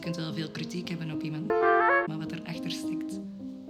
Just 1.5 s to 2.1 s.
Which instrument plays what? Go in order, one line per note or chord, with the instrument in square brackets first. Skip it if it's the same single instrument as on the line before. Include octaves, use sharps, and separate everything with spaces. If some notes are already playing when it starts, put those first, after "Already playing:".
Already playing: [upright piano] F4 A4
[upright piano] F4 [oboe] G4
[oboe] A4
C#5